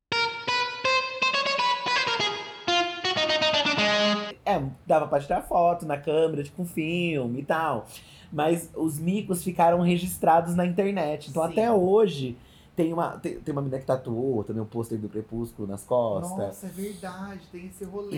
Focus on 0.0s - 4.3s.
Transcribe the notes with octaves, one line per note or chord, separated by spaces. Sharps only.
A#4
B4
C5
C5
C#5
C#5
B4
B4
C5
A#4
G#4
F4
F#4
D#4
D#4
D#4
D4
D4
G#3